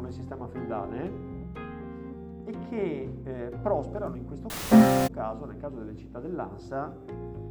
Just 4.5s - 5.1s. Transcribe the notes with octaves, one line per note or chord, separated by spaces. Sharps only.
C3 G3 A3 C4 F4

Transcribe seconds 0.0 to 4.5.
nel sistema feudale e che eh, prosperano in questo